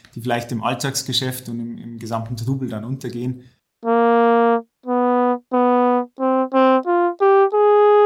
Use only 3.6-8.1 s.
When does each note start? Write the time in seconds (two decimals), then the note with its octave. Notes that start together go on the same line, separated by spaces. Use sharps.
3.85 A#3
4.86 B3
5.53 B3
6.20 C4
6.54 C4
6.87 F4
7.21 G4
7.54 G#4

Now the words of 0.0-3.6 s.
die vielleicht im Alltagsgeschäft und im, im gesamten Trubel dann untergehen?